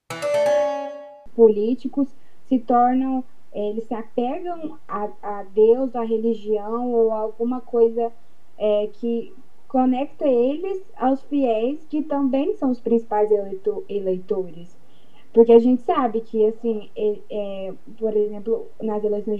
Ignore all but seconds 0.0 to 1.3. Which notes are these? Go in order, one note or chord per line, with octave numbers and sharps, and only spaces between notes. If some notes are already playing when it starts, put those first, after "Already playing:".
E3
D4
A3
C#4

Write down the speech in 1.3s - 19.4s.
políticos se tornam, é, eles se apegam a, a Deus, a religião ou alguma coisa é, que conecta eles aos fiéis, que também são os principais eleitor, eleitores. Porque a gente sabe que, assim, é, é, por exemplo, nas eleições